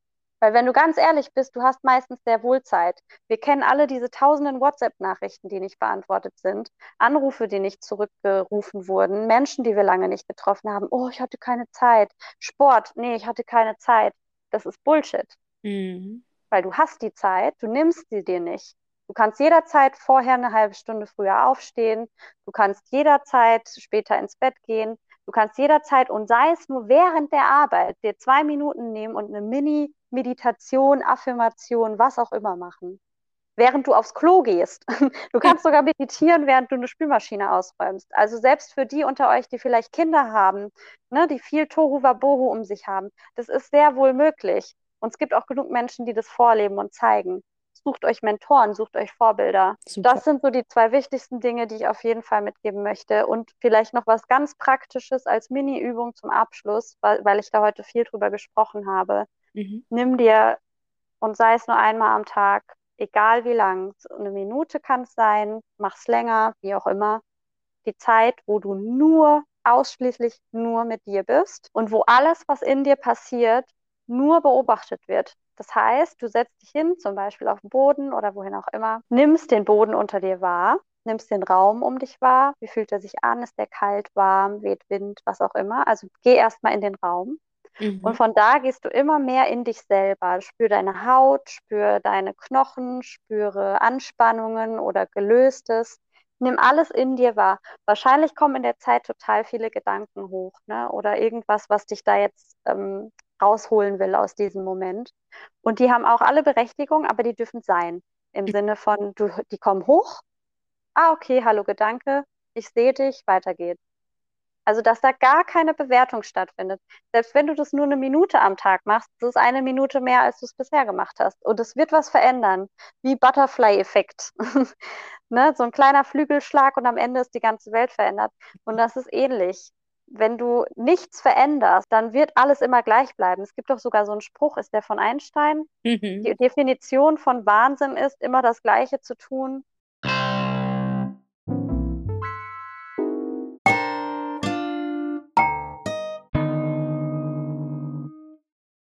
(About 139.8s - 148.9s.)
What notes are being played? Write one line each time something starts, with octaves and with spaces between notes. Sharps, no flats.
C2 C5
A2 D#3 F3 B3 C#4
B1 E3 A#3 C4 E4
G2 A4
C6 E6 F#6 G#6 B6 C#7
C4 D#4 E4 F#4 G#4 A#4
D4 A#4 C5 G5
D4 F4
D2 G5 A#5
D#5
D3 D#3 B3 D#4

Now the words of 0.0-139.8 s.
Weil wenn du ganz ehrlich bist, du hast meistens sehr wohl Zeit. Wir kennen alle diese tausenden WhatsApp-Nachrichten, die nicht beantwortet sind, Anrufe, die nicht zurückgerufen wurden, Menschen, die wir lange nicht getroffen haben. Oh, ich hatte keine Zeit. Sport, nee, ich hatte keine Zeit. Das ist Bullshit. Mhm. Weil du hast die Zeit, du nimmst sie dir nicht. Du kannst jederzeit vorher eine halbe Stunde früher aufstehen. Du kannst jederzeit später ins Bett gehen. Du kannst jederzeit und sei es nur während der Arbeit dir zwei Minuten nehmen und eine Mini-Meditation, Affirmation, was auch immer machen. Während du aufs Klo gehst. Du kannst sogar meditieren, während du eine Spülmaschine ausräumst. Also selbst für die unter euch, die vielleicht Kinder haben, ne, die viel Tohu Wabohu um sich haben, das ist sehr wohl möglich. Und es gibt auch genug Menschen, die das vorleben und zeigen sucht euch Mentoren, sucht euch Vorbilder. Super. Das sind so die zwei wichtigsten Dinge, die ich auf jeden Fall mitgeben möchte. Und vielleicht noch was ganz Praktisches als Mini-Übung zum Abschluss, weil, weil ich da heute viel drüber gesprochen habe. Mhm. Nimm dir, und sei es nur einmal am Tag, egal wie lang, eine Minute kann es sein, mach es länger, wie auch immer, die Zeit, wo du nur, ausschließlich nur mit dir bist und wo alles, was in dir passiert, nur beobachtet wird. Das heißt, du setzt dich hin, zum Beispiel auf den Boden oder wohin auch immer, nimmst den Boden unter dir wahr, nimmst den Raum um dich wahr. Wie fühlt er sich an? Ist der kalt, warm, weht Wind, was auch immer? Also geh erstmal in den Raum. Mhm. Und von da gehst du immer mehr in dich selber. Spür deine Haut, spür deine Knochen, spüre Anspannungen oder Gelöstes. Nimm alles in dir wahr. Wahrscheinlich kommen in der Zeit total viele Gedanken hoch, ne? Oder irgendwas, was dich da jetzt ähm, rausholen will aus diesem Moment. Und die haben auch alle Berechtigung, aber die dürfen sein. Im Sinne von, du, die kommen hoch. Ah, okay, hallo Gedanke, ich sehe dich, weiter geht's. Also, dass da gar keine Bewertung stattfindet. Selbst wenn du das nur eine Minute am Tag machst, das ist eine Minute mehr, als du es bisher gemacht hast. Und es wird was verändern, wie Butterfly-Effekt. ne? So ein kleiner Flügelschlag und am Ende ist die ganze Welt verändert. Und das ist ähnlich wenn du nichts veränderst, dann wird alles immer gleich bleiben. Es gibt doch sogar so einen Spruch, ist der von Einstein? Mhm. Die Definition von Wahnsinn ist, immer das Gleiche zu tun